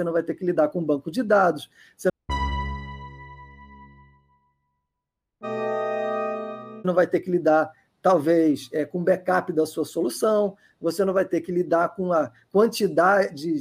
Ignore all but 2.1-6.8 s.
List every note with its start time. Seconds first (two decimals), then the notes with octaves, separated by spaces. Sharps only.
2.29 C#2 B5 B6
5.43 B2 A3 G4 D#5 D#6